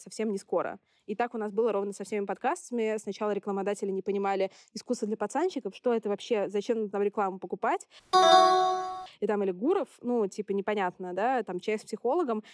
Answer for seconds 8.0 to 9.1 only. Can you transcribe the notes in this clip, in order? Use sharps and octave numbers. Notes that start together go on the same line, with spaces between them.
F#4
E4
F#4